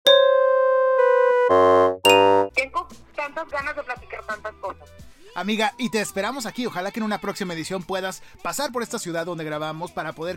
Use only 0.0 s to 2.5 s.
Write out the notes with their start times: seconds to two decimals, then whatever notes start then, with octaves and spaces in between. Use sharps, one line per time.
0.07 C5 C#5
0.98 B4
1.49 F#2 C6
2.05 G2 A#5 D#7 F7